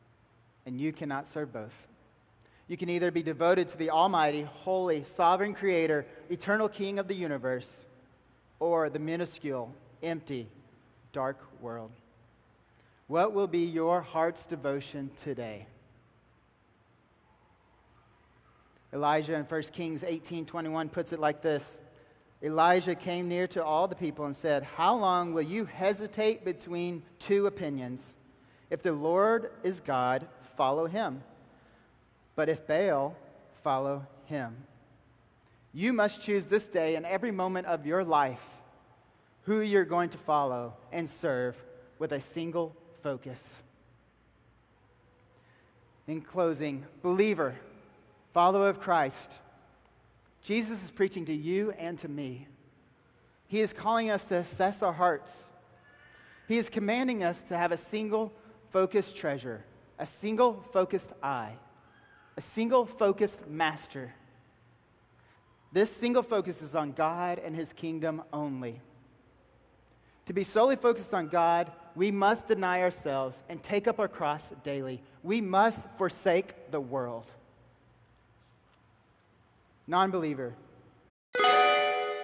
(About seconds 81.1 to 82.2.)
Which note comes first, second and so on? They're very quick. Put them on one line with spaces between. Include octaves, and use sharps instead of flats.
B4 G#4 F#5 C5 D5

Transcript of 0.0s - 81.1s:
and you cannot serve both. You can either be devoted to the Almighty, holy, sovereign Creator, eternal King of the universe, or the minuscule, empty, dark world. What will be your heart's devotion today? Elijah in 1 Kings 18:21 puts it like this. Elijah came near to all the people and said, "How long will you hesitate between two opinions? If the Lord is God, follow him. But if Baal, follow him." You must choose this day and every moment of your life who you're going to follow and serve with a single focus. In closing, believer, follower of Christ, Jesus is preaching to you and to me. He is calling us to assess our hearts. He is commanding us to have a single focused treasure, a single focused eye, a single focused master. This single focus is on God and His kingdom only. To be solely focused on God, we must deny ourselves and take up our cross daily. We must forsake the world. Non believer,